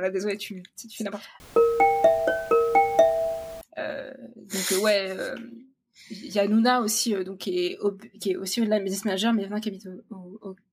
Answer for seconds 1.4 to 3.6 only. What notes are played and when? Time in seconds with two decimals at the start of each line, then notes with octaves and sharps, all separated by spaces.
1.56 A#4
1.80 G5
2.04 E5
2.27 C#5
2.51 A#4
2.75 G5
2.99 E5